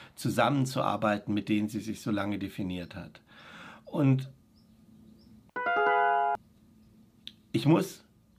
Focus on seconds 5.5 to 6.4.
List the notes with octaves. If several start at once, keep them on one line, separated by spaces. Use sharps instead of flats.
B4
F5
G#4
B4